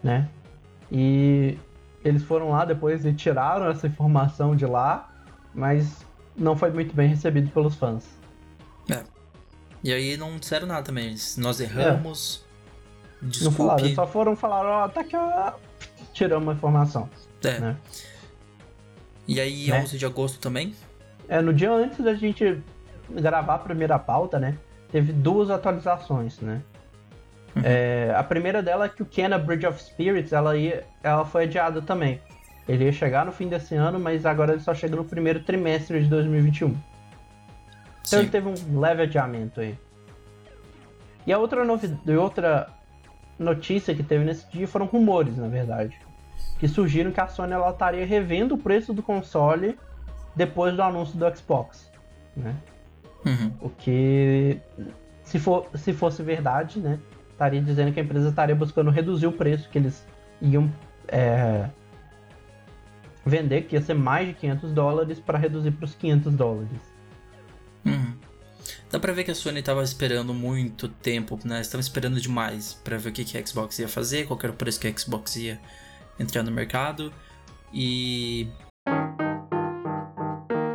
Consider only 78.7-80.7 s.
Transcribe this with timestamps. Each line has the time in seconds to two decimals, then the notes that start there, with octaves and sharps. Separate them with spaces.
78.86 G2 D#3 C#4
79.19 G2 D#3 D#4
79.52 G2 D#3 F4
79.85 G2 D#3
80.17 G2 D#3
80.50 D#3 A#3